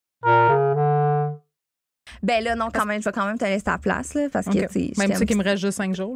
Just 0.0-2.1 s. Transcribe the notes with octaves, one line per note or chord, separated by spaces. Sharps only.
A#2 A#4
C#3
D3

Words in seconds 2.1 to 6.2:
ben là, non, quand même, je vais quand même te laisser ta place, là, parce que, tu Même ça qu'il me reste juste cinq jours.